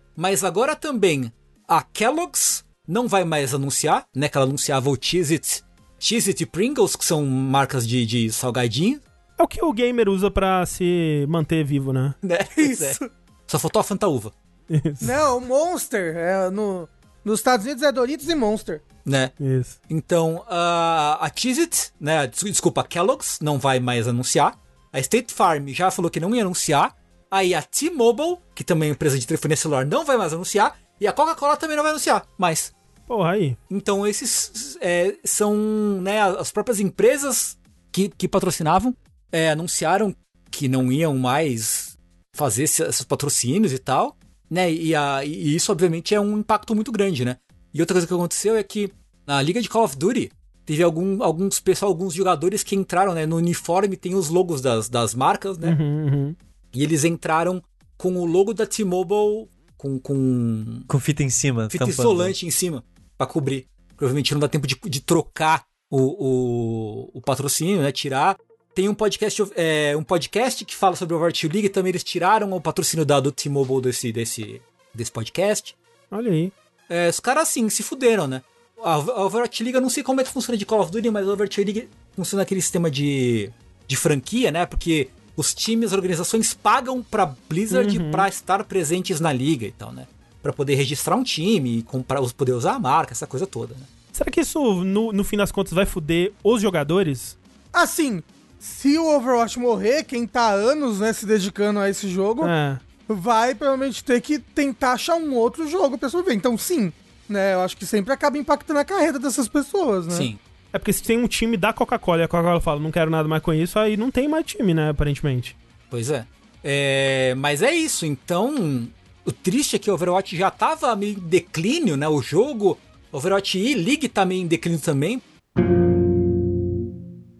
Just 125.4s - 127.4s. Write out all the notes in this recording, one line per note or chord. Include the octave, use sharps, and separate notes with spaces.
B1 F#2 A#2 F3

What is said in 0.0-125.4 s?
Mas agora também a Kellogg's não vai mais anunciar, né? Que ela anunciava o Cheez-It, Cheez-It e Pringles, que são marcas de, de salgadinho. É o que o gamer usa para se manter vivo, né? né? Isso. É. Só faltou a Fanta Uva. Isso. Não, o Monster. É, no, nos Estados Unidos é Doritos e Monster. Né? Isso. Então, uh, a Cheez-It, né? Desculpa, a Kellogg's não vai mais anunciar. A State Farm já falou que não ia anunciar. Aí a T-Mobile, que também é empresa de telefonia celular, não vai mais anunciar. E a Coca-Cola também não vai anunciar mais. Porra, aí. Então esses é, são né, as próprias empresas que, que patrocinavam é, anunciaram que não iam mais fazer esses patrocínios e tal. Né, e, a, e isso, obviamente, é um impacto muito grande, né? E outra coisa que aconteceu é que na liga de Call of Duty teve algum, alguns pessoal, alguns jogadores que entraram, né? No uniforme tem os logos das, das marcas, né? Uhum, uhum. E eles entraram com o logo da T-Mobile com, com. Com fita em cima. Fita tampando. isolante em cima para cobrir. Provavelmente não dá tempo de, de trocar o, o, o, patrocínio, né? Tirar. Tem um podcast, é, um podcast que fala sobre o Overwatch League, também eles tiraram o patrocínio da, do T-Mobile desse, desse, desse podcast. Olha aí. É, os caras assim se fuderam, né? A Overwatch League, eu não sei como é que funciona de Call of Duty, mas a Overwatch League funciona aquele sistema de, de franquia, né? Porque os times, as organizações pagam pra Blizzard uhum. pra estar presentes na liga e tal, né? Pra poder registrar um time e comprar, poder usar a marca, essa coisa toda, né? Será que isso, no, no fim das contas, vai foder os jogadores? Assim, se o Overwatch morrer, quem tá anos, né, se dedicando a esse jogo, é. vai provavelmente ter que tentar achar um outro jogo pra sobreviver. Então, sim, né, eu acho que sempre acaba impactando a carreira dessas pessoas, né? Sim. É porque se tem um time da Coca-Cola e a Coca-Cola fala, não quero nada mais com isso, aí não tem mais time, né, aparentemente. Pois é. é mas é isso, então. O triste é que o Overwatch já tava meio em declínio, né? O jogo. Overwatch e League tá meio em declínio também,